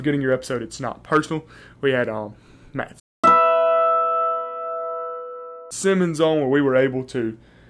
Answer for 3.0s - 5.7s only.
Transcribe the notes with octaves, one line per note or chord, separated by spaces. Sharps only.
B4 E5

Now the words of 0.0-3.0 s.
forgetting your episode, it's not personal. We had um, Matt